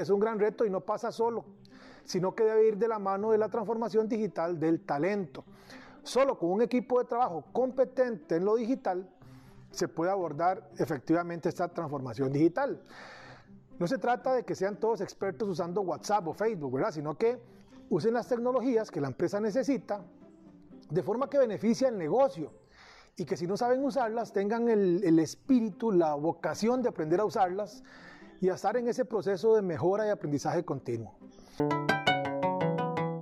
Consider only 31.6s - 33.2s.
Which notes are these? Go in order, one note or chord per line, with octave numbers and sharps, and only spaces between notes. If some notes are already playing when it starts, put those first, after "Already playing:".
Already playing: D3
E4
E4 G5
C#3 F#5
C#3
F#3
E3
B3
E3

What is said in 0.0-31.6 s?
es un gran reto y no pasa solo, sino que debe ir de la mano de la transformación digital del talento. Solo con un equipo de trabajo competente en lo digital se puede abordar efectivamente esta transformación digital. No se trata de que sean todos expertos usando WhatsApp o Facebook, ¿verdad? Sino que usen las tecnologías que la empresa necesita de forma que beneficie al negocio y que si no saben usarlas tengan el, el, espíritu, la vocación de aprender a usarlas y a estar en ese proceso de mejora y aprendizaje continuo.